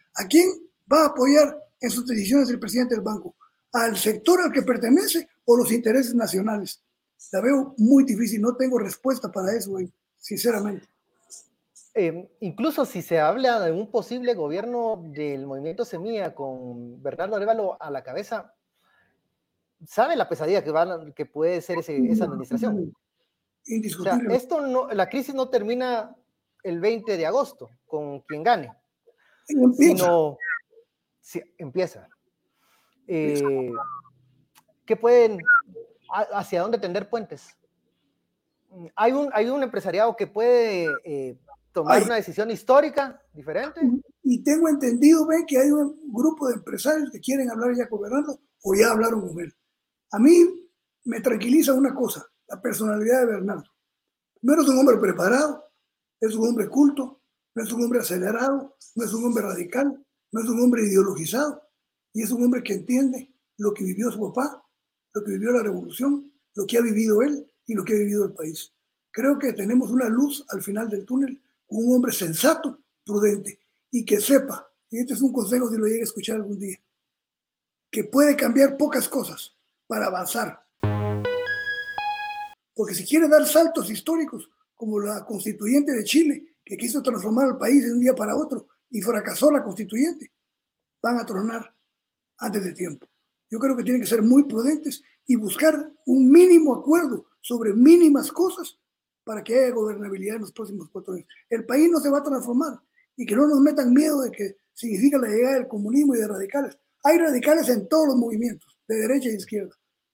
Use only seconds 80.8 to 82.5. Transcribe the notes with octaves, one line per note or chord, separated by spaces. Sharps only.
G#2
B4
G#6
G#5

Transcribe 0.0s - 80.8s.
¿A quién va a apoyar en sus decisiones el presidente del banco? ¿Al sector al que pertenece o los intereses nacionales? La veo muy difícil, no tengo respuesta para eso, hoy, sinceramente. Em, incluso si se habla de un posible gobierno del movimiento Semilla con Bernardo Arevalo a la cabeza, ¿sabe la pesadilla que, van, que puede ser esa administración? esto no, la crisis no termina el 20 de agosto con quien gane, sino si, empieza. Eh, ¿Qué pueden, hacia dónde tender puentes? Hay un, hay un empresariado que puede eh, tomar una decisión histórica diferente. Y tengo entendido, ven, que hay un grupo de empresarios que quieren hablar ya con Bernardo o ya hablaron con él. A mí me tranquiliza una cosa, la personalidad de Bernardo. Primero es un hombre preparado, es un hombre culto, no es un hombre acelerado, no es un hombre radical, no es un hombre ideologizado, y es un hombre que entiende lo que vivió su papá, lo que vivió la revolución, lo que ha vivido él y lo que ha vivido el país. Creo que tenemos una luz al final del túnel un hombre sensato, prudente y que sepa, y este es un consejo si lo llegue a escuchar algún día, que puede cambiar pocas cosas para avanzar,